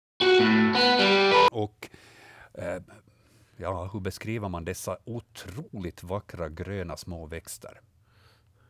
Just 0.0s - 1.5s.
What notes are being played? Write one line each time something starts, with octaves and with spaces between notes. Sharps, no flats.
F#4
A2
B3
G3
A4 B4